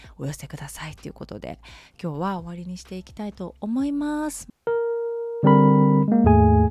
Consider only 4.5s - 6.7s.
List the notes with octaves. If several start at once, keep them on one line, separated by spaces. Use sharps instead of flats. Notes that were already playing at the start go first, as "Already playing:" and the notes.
A#4
D3 G3 C4 A#4 B5
G#3 A#3
D#2 G#2 A3 G#4 G#5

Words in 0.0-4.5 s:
お寄せくださいということで今日は終わりにしていきたいと思います。